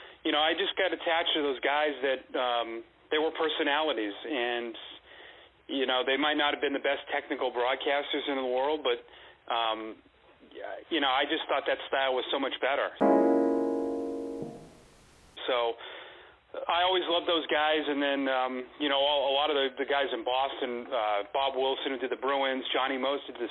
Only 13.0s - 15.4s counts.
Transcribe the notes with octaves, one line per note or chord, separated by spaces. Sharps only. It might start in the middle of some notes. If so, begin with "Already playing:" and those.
G#3 A#3 C#4 E4 F4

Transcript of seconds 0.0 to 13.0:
you know, I just got attached to those guys that um, they were personalities, and you know, they might not have been the best technical broadcasters in the world, but um, you know, I just thought that style was so much better.